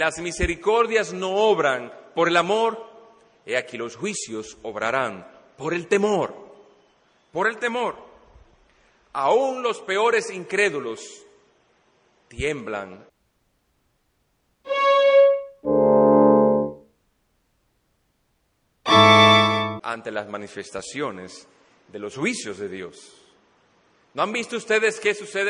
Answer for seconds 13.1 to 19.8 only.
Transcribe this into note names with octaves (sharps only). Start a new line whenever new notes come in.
C#5
D2 A3 D4 G#4 A#4 C5
G#2 E4 A4 C#6 D6 A6